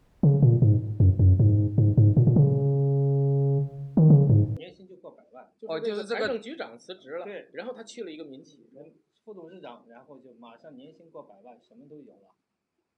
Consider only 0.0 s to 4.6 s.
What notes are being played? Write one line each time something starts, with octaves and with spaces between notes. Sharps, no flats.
C#3
A#2
G#2
F#2
F#2
G#2
G#2
G#2
A#2
A#2
C#3
D#3
C#3
G#2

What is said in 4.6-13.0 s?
年薪就过百万，哦就是这个财政局长辞职了，对然后他去了一个民企，人副董事长，然后就马上年薪过百万，什么都有了。